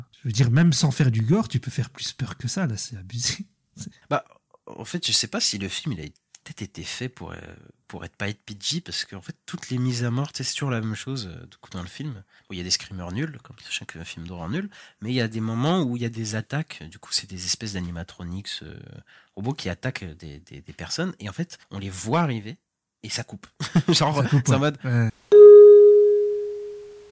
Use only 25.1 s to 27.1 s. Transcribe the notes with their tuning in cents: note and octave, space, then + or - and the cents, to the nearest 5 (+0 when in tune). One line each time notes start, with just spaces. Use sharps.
G#4 -5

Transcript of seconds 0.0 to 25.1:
Je veux dire, même sans faire du gore, tu peux faire plus peur que ça. Là, c'est abusé. Bah, en fait, je sais pas si le film il a peut-être été fait pour euh, pour être pas être PG parce qu'en fait toutes les mises à mort, c'est toujours la même chose euh, du coup dans le film. Où il y a des screamers nuls, comme chaque film d'horreur nul, mais il y a des moments où il y a des attaques. Du coup, c'est des espèces d'animatronics euh, robots qui attaquent des, des des personnes et en fait on les voit arriver et ça coupe. Genre c'est en mode Ouais.